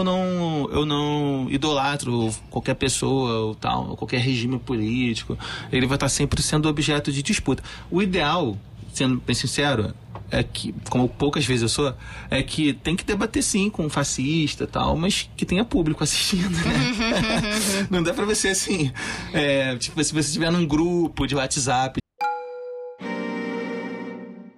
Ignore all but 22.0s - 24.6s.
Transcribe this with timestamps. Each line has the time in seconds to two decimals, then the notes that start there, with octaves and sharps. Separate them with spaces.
22.21 B4 G#5 F6
23.01 B2 F#3 G3 A#3 C4 D4 A#4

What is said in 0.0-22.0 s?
não, eu não idolatro qualquer pessoa ou tal, qualquer regime político. Ele vai estar sempre sendo objeto de disputa. O ideal, sendo bem sincero, é que, como poucas vezes eu sou, é que tem que debater sim com um fascista e tal, mas que tenha público assistindo, né? não dá pra você assim, é, tipo, se você estiver num grupo de WhatsApp,